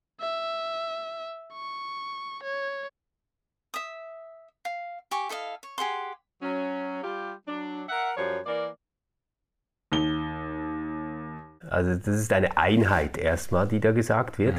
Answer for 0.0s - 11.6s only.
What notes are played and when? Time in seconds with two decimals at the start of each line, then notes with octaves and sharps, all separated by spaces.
0.20 E5
1.53 C#6
2.43 C#5
3.74 E5 D#6
4.65 F5
5.11 G4 G#5 C#6 D6
5.29 E4 A4 D#5 F5
5.63 C#5
5.78 G4 G#4 F#5 C6
6.42 F#3 C#4
7.03 G3 F4 G4
7.48 F#3 D4
7.89 A#4 E5 F#5
8.17 F#2 F3 G3 C#5
8.46 E3 A#3 A#4 D5
9.92 D#2 G7